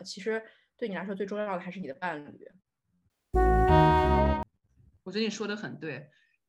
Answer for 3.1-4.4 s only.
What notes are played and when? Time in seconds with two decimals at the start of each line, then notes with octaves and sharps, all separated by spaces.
3.34 A1 F#4
3.69 D#2 D#4
4.03 C#2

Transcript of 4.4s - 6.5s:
我觉得你说的很对。